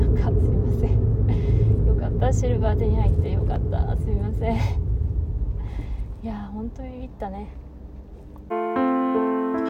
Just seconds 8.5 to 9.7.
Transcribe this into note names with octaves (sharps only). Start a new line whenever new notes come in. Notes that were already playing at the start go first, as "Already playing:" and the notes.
Already playing: A3 F4
C4
A3
E4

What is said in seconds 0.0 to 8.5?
なんかすいません。よかったシルバー手に入ってよかった。すいません。いや本当にビビったね。